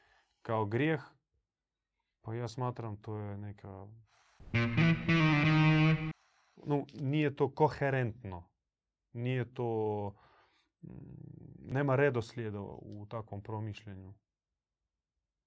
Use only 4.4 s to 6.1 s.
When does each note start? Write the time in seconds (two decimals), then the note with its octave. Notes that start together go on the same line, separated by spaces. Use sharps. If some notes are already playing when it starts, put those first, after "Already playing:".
4.54 A#2
4.77 D#3
4.81 E3
5.09 E3
5.20 D#3
5.32 D3
5.45 D#3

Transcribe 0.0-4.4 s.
kao grijeh, pa ja smatram to je neka...